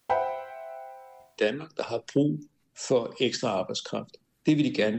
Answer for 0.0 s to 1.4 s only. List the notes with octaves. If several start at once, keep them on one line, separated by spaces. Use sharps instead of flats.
C5 E5 F#5 G5 B5